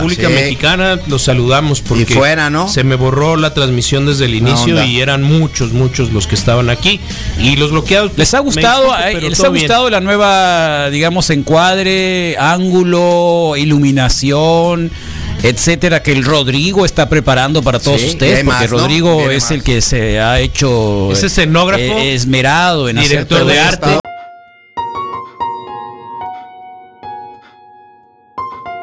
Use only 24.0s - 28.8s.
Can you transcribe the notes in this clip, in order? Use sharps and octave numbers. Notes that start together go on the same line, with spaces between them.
F5
A#5
C#6
C6
A#5
G#5
F#5
G#5
C6
C6
F5